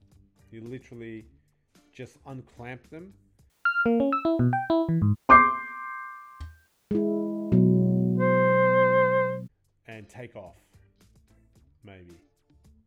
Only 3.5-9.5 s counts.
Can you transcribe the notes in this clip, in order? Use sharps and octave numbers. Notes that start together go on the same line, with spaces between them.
F6
A#3
C#4
E6
E4
B2
G5
E4
E3
G#2
C6 D6 G6 C7
G#3 E4
B2 F#3
C5